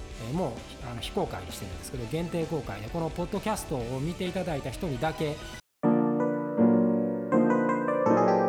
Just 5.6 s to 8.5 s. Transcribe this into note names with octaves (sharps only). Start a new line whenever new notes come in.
D3 F3 A#3 D5
B4
A#2 F#3 A#3 D4
D3 F3 A#3 D#4 C5
B4
C5
D5
A#2 F#3 A#3 D#4 A4
G#4
G4